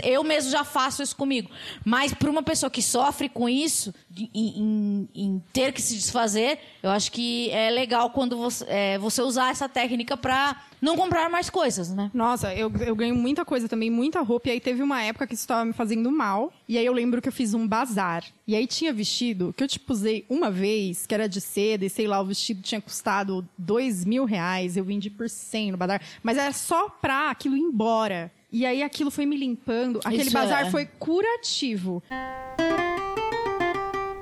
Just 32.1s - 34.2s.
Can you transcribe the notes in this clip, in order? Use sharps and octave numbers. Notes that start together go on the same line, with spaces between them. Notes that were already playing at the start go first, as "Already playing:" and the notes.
Already playing: C4
E4
G4
F4
G4
A4
A#4
G4
F4
G4
G4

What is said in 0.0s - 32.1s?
Eu mesmo já faço isso comigo. Mas para uma pessoa que sofre com isso, em, em- ter que se desfazer, eu acho que é legal quando você, é, você usar essa técnica para não comprar mais coisas, né? Nossa, eu, eu ganho muita coisa também, muita roupa. E aí teve uma época que isso tava me fazendo mal. E aí eu lembro que eu fiz um bazar. E aí tinha vestido que eu, tipo, usei uma vez, que era de seda, e sei lá, o vestido tinha custado dois mil reais. Eu vendi por cem no bazar. Mas era só pra aquilo ir embora. E aí aquilo foi me limpando. Aquele Isso bazar é- foi curativo.